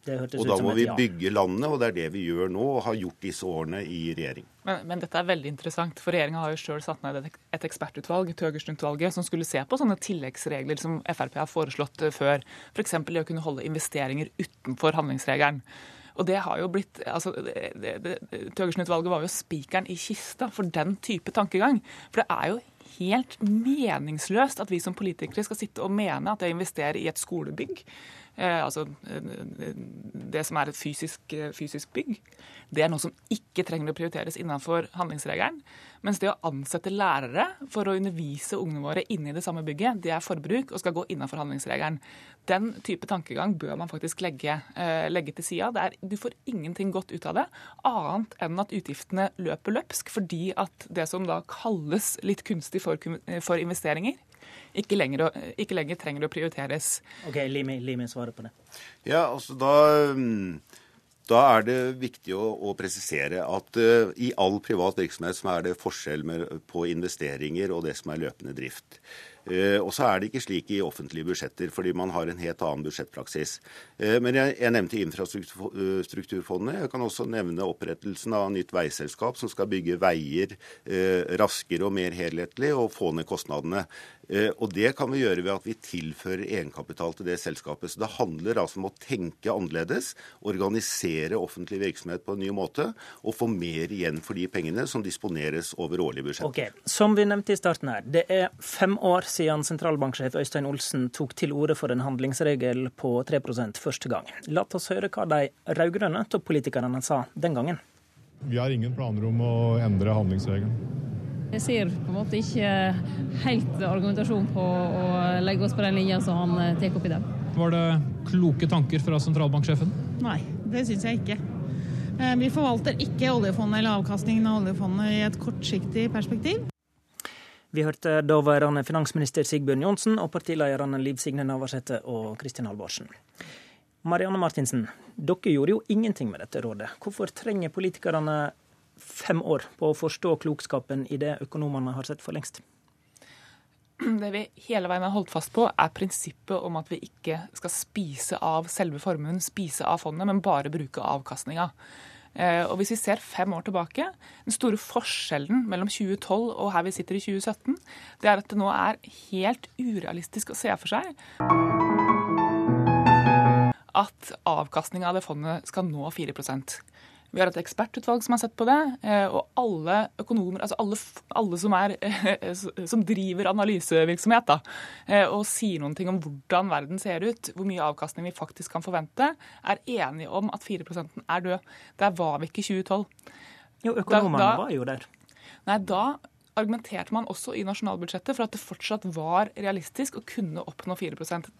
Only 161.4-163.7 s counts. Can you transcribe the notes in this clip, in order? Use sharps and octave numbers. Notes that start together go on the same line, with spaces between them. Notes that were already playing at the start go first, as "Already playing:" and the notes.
Already playing: B1
E3 C#6
A2
B5
G#3
B5
G#3 C#6
E3
A5
A2
B2
E2 G#5
B2 A5
B2 G#5
B2